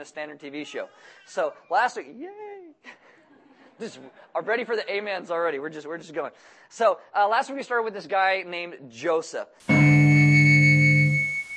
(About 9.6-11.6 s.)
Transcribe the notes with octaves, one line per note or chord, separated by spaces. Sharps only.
G#2 D3 C#7